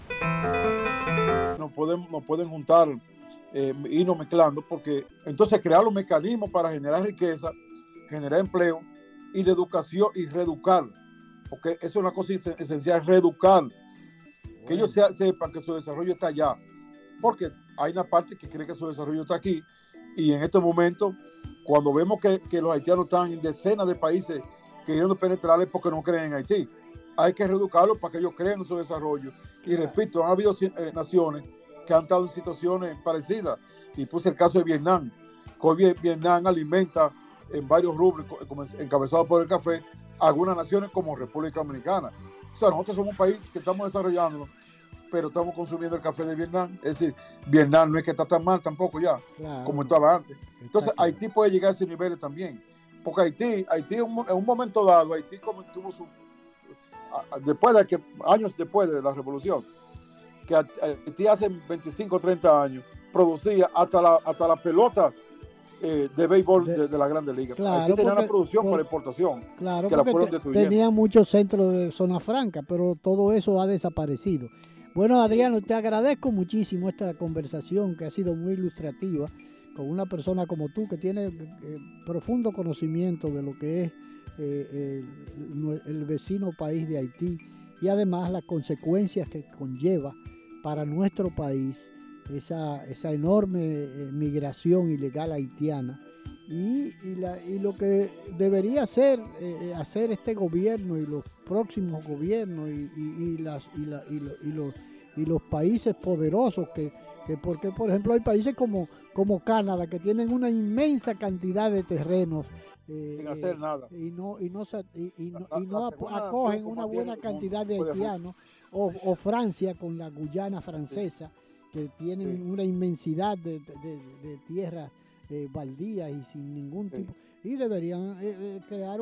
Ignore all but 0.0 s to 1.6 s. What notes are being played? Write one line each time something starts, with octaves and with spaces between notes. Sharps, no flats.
B4
E3 C5
F2
B4
A3
C5
C4 B4
C5
E3 B4
A4
F2 G4